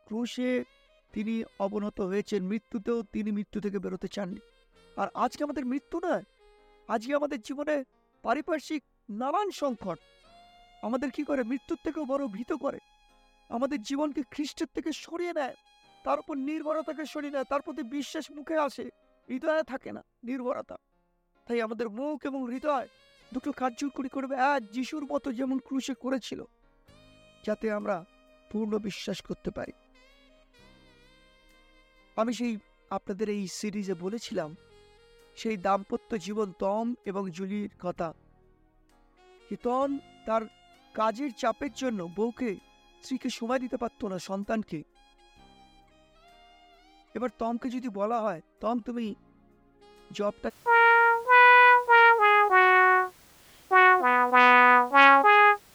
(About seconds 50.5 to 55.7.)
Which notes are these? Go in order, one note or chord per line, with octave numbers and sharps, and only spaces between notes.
A#4
B4
A#4
G#4
F#4
F#4
B3
B3
C#4
G#4